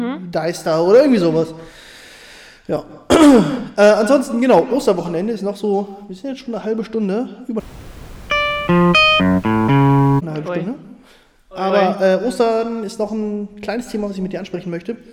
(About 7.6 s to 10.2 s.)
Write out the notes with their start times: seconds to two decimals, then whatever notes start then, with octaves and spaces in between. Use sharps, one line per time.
8.31 D5
8.69 F3
8.95 D#5
9.20 F#2
9.45 A2
9.69 C#3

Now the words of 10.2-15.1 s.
eine halbe Ui. Stunde. Aber äh, Ostern ist noch ein kleines Thema, was ich mit dir ansprechen möchte.